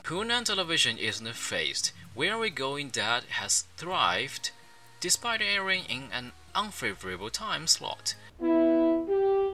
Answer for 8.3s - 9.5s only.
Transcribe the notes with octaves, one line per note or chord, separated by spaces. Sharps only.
B3 E4
G4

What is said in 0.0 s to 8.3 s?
Hunan Television isn't phased. Where Are We going that has thrived, despite airing in an unfavorable time slot,